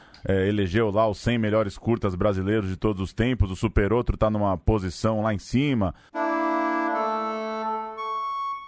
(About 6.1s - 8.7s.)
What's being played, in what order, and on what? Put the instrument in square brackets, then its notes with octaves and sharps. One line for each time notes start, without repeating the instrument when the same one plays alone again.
[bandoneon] A#3 D4 E4
A3 A4
C#6